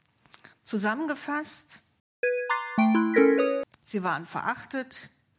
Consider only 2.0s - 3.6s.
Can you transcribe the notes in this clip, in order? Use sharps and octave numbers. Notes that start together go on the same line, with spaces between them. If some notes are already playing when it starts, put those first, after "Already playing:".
B4 G#6 D#7
A#5 C6 D6 F#6 A6 C7
A3 G5 D7
E4 C6 F#6
C#4 A4 A#4 G#6 A#6 B6
B4 C#5 D#6